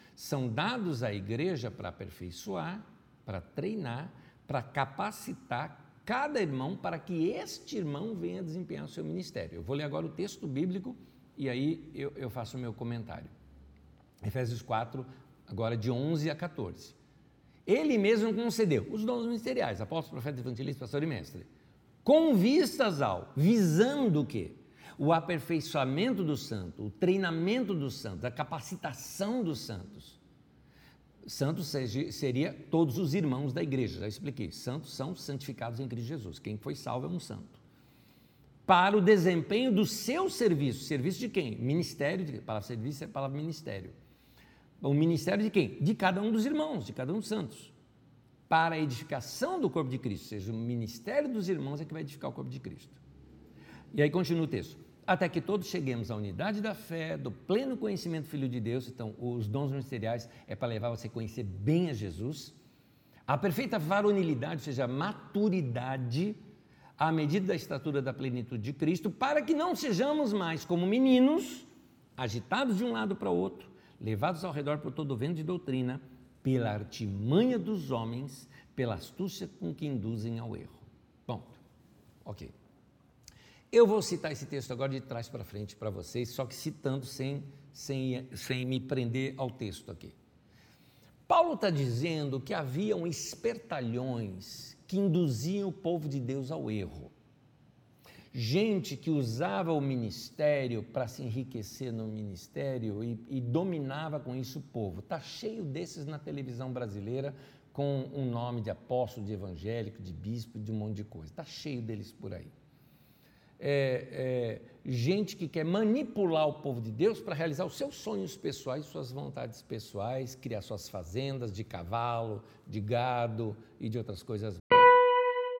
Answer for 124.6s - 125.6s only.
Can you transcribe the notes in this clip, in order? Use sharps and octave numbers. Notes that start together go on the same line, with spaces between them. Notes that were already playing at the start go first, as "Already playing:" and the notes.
B4